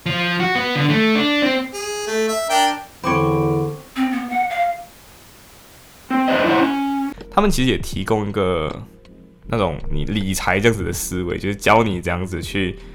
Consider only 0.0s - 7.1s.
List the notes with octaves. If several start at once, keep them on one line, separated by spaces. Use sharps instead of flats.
F3
F#4
B3
D3
A3
D4
C4
G#4
A3
E5
D4 A#4 G5
E2 D3 C4 C#5 B5 D6 D7
C4
B3
F#5
F5
C4
F2 D4 B4 C5 D#5
E4 C5 D5 F#5
C#4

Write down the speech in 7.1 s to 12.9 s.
他们其实也提供一个那种你理财这样子的思维，就是教你这样子去